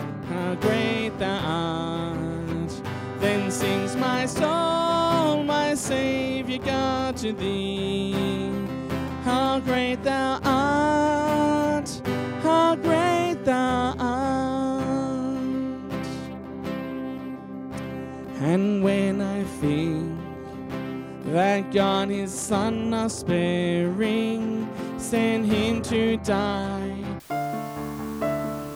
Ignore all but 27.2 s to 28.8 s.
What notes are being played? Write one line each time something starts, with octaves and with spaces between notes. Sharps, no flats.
D3 F5
A3
D2
D2
D3 E5
A3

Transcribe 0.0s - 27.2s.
how great thou art. God, to thee. How great thou art, how great thou art. And when I think that God his son not sparing sent him to die,